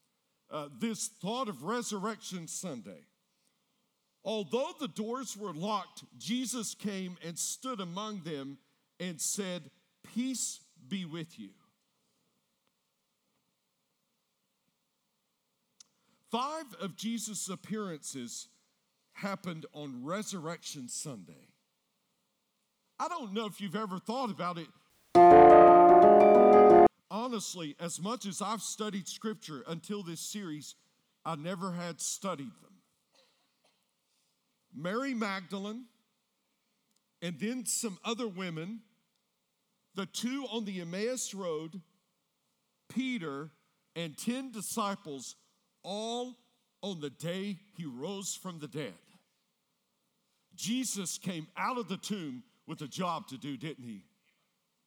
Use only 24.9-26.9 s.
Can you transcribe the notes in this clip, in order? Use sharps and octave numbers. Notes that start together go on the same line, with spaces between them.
F3
D3
D#5
D4
F#4
G#3
D6
B3
G#4
F3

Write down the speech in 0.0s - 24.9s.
Uh, this thought of Resurrection Sunday. Although the doors were locked, Jesus came and stood among them and said, Peace be with you. Five of Jesus' appearances happened on Resurrection Sunday. I don't know if you've ever thought about it.